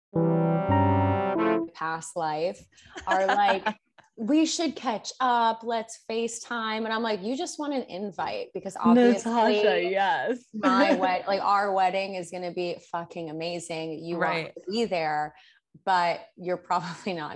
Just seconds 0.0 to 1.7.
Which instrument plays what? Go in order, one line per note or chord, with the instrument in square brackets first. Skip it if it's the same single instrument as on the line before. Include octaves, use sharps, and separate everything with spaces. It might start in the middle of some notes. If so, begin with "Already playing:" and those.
[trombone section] C3 F#3 G3 [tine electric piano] E3
[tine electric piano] G2 C#4 A#5
[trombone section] C#3 F3 A3 [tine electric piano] E4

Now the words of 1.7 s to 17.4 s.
past life are like, we should catch up. Let's FaceTime. And I'm like, you just want an invite because obviously Natasha, yes. my wed like our wedding is gonna be fucking amazing. You Right. want to be there, but you're probably not